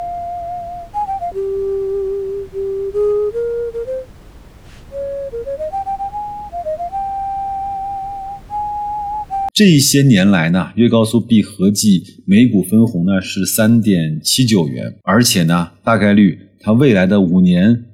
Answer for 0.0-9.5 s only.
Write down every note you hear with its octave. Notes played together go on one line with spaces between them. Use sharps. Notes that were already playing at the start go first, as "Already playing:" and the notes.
Already playing: F5
G#5
G5
F5
G4
G4
G#4
A#4
A#4
C5
C#5
A#4
C#5
D#5
G5
G5
G5
G#5
F5
D#5
F5
G5
G#5
G5